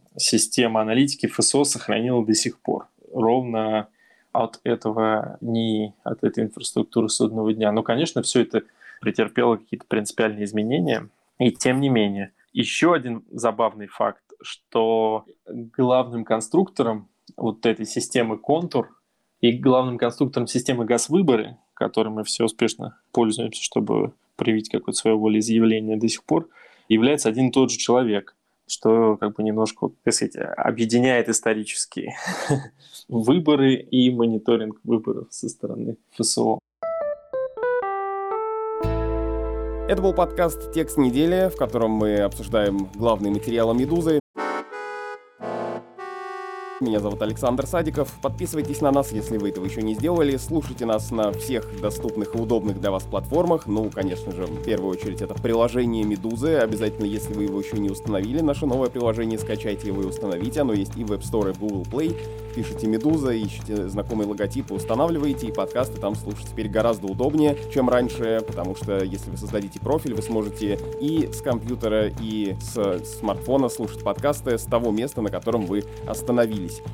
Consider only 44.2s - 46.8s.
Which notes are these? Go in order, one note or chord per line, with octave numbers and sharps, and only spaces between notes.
G#3 C4 D4 D#4 F#4 A4
G#4 B4
A#2 F3 G#3 A3 B3
F#4 G4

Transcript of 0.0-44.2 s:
система аналитики ФСО сохранила до сих пор. Ровно от этого, не от этой инфраструктуры судного дня. Но, конечно, все это претерпело какие-то принципиальные изменения. И тем не менее, еще один забавный факт, что главным конструктором вот этой системы контур и главным конструктором системы газ-выборы, которой мы все успешно пользуемся, чтобы проявить какое-то свое волеизъявление до сих пор, является один и тот же человек, что как бы немножко, так сказать, объединяет исторические выборы и мониторинг выборов со стороны ФСО. Это был подкаст «Текст недели», в котором мы обсуждаем главные материалы «Медузы».